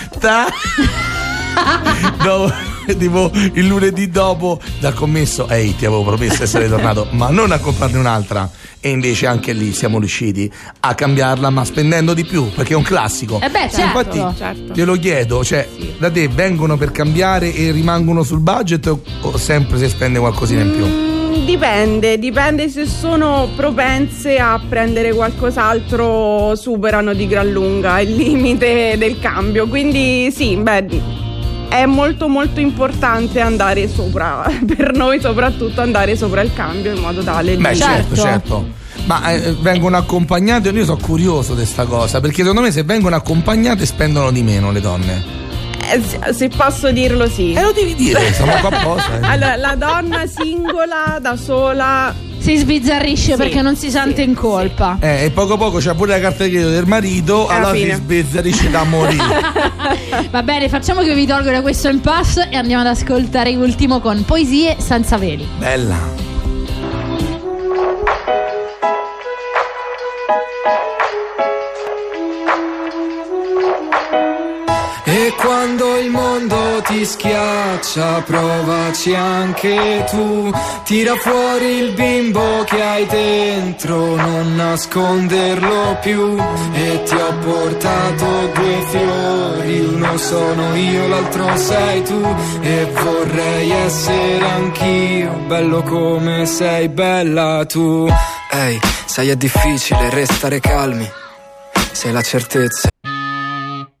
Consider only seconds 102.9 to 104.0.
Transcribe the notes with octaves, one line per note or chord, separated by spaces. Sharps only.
C#3 D#6 A6